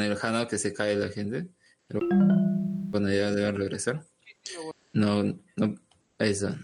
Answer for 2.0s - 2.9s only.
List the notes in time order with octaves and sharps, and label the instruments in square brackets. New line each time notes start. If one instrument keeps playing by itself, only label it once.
[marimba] F4
G3
E3
F3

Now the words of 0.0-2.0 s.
el HANA que se cae la gente. Pero